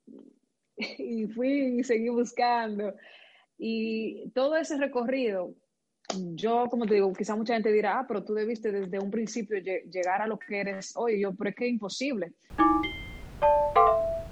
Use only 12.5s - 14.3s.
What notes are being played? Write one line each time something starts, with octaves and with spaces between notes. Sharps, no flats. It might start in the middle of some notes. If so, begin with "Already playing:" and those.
D#4 E4 G#5 D6
C7 G7
D5 A5
A4 B4 F5 G5 C6 D6
E5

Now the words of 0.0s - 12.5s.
y fui y seguí buscando. Y todo ese recorrido, yo, como te digo, quizá mucha gente dirá, ah, pero tú debiste desde un principio llegar a lo que eres hoy. Yo, pero es que es imposible.